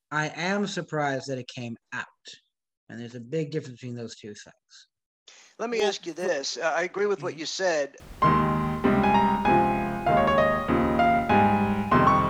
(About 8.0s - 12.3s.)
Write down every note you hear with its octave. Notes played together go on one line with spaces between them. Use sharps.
D#2 D#3 G#3 C6
C#2 C3 G3
G#5
A#5
C#2 C3 F3 G#5
D#2 D#3 G#3 F5
C#5
C#5
D#5
D#2 C#3 F3
F5
G#2 G3 G#5
F2 C3 D#3 G3 C6
C#6